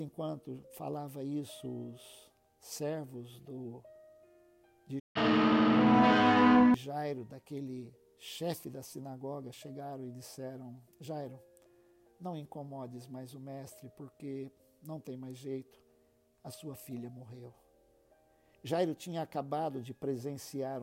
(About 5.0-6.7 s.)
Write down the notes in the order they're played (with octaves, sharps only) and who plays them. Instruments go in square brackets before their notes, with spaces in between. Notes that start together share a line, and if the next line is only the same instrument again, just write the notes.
[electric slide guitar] A3 A#3 D#4
[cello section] B3
[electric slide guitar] G#3 D#4